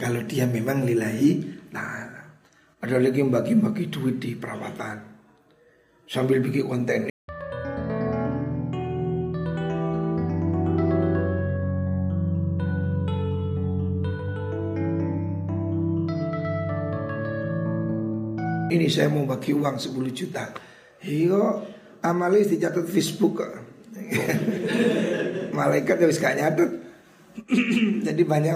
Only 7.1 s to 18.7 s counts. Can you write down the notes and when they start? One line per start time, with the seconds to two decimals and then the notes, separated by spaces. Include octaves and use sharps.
7.28 E2 D5
7.41 C#5
7.52 B2 B4
7.65 C#4
7.77 E2 A3
7.89 A3
8.01 B2 B3
8.12 C#4
8.25 D3 D4
8.49 E2
8.73 D3 F#4
8.97 E2
9.22 E3
9.34 D5
9.46 E3 B4
9.57 G4
9.70 E3 E4
9.93 E3 A3
10.18 F#2 B3
10.30 D4
10.42 F#2 E4
10.54 F#4
10.66 E3 G4
10.78 E5
10.90 F#2 C#5
11.02 B4
11.15 F#2 C#5
11.38 C#3
11.62 F#2
11.87 F#2
12.10 E3
12.35 C#3
12.59 F#2 B4
12.83 C#3
13.07 F#2 A4
13.32 D3
13.56 F#2
13.79 D3
14.03 G2 B4
14.19 B4
14.28 G2
14.36 A4
14.52 G2 E4
14.76 E3 C#4
15.00 G2 D4
15.24 G2
15.48 G2 E4
15.72 E3
15.97 D3
16.09 E5
16.21 D3
16.33 E5
16.45 G2 E5
16.69 D3 D5
16.92 A2 C#5
17.09 C#5
17.17 A2
17.25 D5
17.41 E3
17.65 A2
17.90 A2
18.14 A2
18.38 E3 F#5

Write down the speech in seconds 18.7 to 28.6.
ini saya mau bagi uang 10 juta. Iya amalis dicatat Facebook. Malaikat harus gak nyatet. Jadi banyak